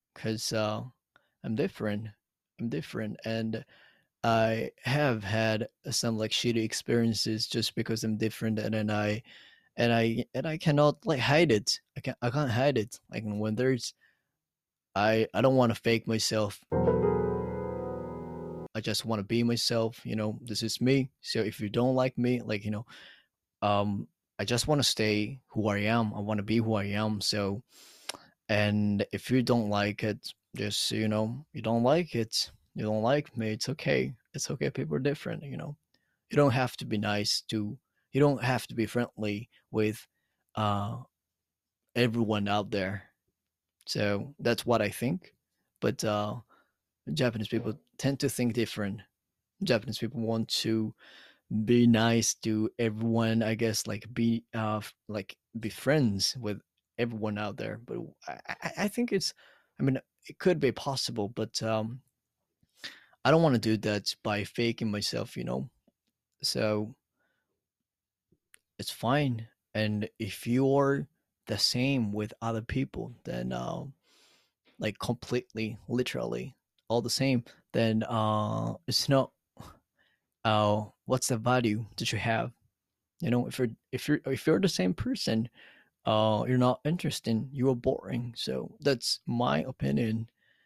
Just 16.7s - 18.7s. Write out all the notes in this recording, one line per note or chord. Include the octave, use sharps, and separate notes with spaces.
E2 B2 F#3 A#4 C5
A4 B4
G#4 A#4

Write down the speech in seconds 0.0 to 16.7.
because uh, I'm different. I'm different, and I have had some like shitty experiences just because I'm different, and then I and I and I cannot like hide it. I can't I can't hide it. Like when there's I I don't want to fake myself.